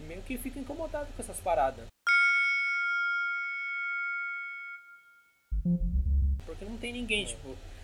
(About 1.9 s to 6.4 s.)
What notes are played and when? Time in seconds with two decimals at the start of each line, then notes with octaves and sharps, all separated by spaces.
2.07 F6 C#7
5.52 G#1
5.65 F3
5.80 F1
5.93 C2
6.06 C#2
6.22 C#2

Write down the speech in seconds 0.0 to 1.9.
Meio que fica incomodado com essas paradas.